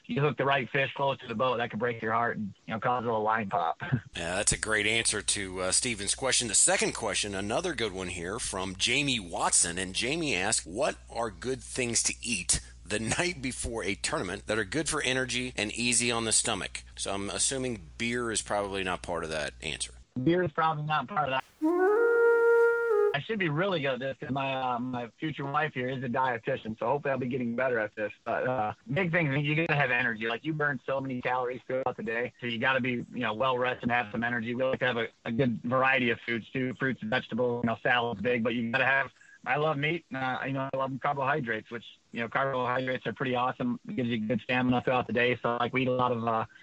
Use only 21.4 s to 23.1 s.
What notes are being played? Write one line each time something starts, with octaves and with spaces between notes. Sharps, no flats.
D#4
F4
F#4
G#4
A#4
G#4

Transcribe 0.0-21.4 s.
you hook the right fish close to the boat, that could break your heart and you know cause a little line pop. yeah, that's a great answer to uh, Stephen's question. The second question, another good one here from Jamie Watson, and Jamie asks, "What are good things to eat the night before a tournament that are good for energy and easy on the stomach. So I'm assuming beer is probably not part of that answer. Beer is probably not part of that.